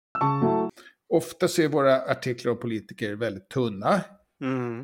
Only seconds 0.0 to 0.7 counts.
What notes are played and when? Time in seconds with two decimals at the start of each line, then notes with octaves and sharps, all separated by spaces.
0.15 E6
0.21 C#3 A5 C#6
0.41 F#3 A3 E4